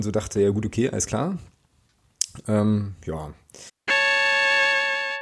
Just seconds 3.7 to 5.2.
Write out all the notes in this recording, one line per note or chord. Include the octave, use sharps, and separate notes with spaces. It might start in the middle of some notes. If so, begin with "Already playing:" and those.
C#5 A5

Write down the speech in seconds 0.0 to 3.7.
so dachte, ja gut, okay, alles klar. Ähm, ja.